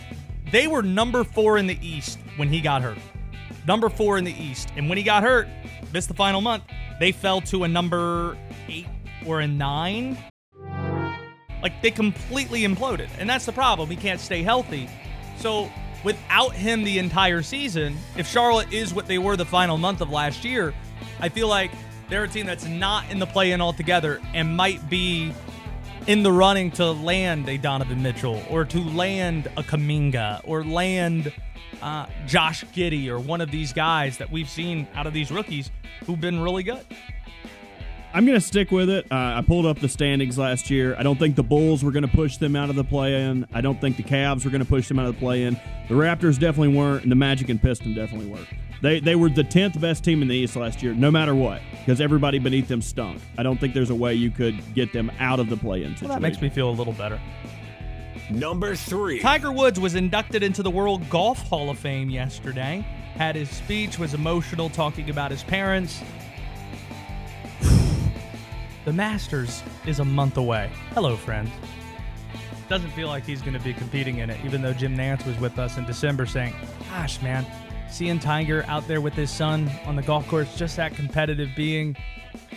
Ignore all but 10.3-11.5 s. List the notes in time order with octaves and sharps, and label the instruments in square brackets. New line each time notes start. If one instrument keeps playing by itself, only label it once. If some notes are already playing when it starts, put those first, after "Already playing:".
[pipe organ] F#2 C#3 E3 G4
A#4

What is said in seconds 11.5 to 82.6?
Like, they completely imploded. And that's the problem. He can't stay healthy. So, without him the entire season, if Charlotte is what they were the final month of last year, I feel like they're a team that's not in the play in altogether and might be in the running to land a Donovan Mitchell or to land a Kuminga or land uh, Josh Giddey or one of these guys that we've seen out of these rookies who've been really good. I'm going to stick with it. Uh, I pulled up the standings last year. I don't think the Bulls were going to push them out of the play-in. I don't think the Cavs were going to push them out of the play-in. The Raptors definitely weren't, and the Magic and Pistons definitely weren't. They they were the tenth best team in the East last year, no matter what, because everybody beneath them stunk. I don't think there's a way you could get them out of the play-in situation. Well, that makes me feel a little better. Number three. Tiger Woods was inducted into the World Golf Hall of Fame yesterday. Had his speech, was emotional, talking about his parents. the Masters is a month away. Hello, friends. Doesn't feel like he's going to be competing in it, even though Jim Nantz was with us in December saying, Gosh, man, seeing Tiger out there with his son on the golf course, just that competitive being.